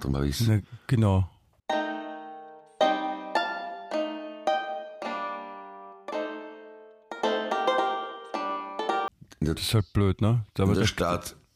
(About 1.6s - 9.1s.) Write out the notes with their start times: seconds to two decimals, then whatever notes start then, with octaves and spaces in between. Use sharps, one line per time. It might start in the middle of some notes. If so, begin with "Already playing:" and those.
1.69 D#3 A3 D#4 G5 A#5
2.81 G3 C4 D#4 D#5 G5
3.35 F5 A5
3.91 A3 D#4
4.47 D#5 G5
5.02 G3 A#3 D4
6.08 D5
6.12 A3 D#4 A4 C5
7.11 A#4
7.23 A3 C4 D#4 A4 C5
7.51 G4 A#4
7.67 C5
7.78 G4 A#4
8.34 G3 D4
8.79 A4
8.89 G4 A#4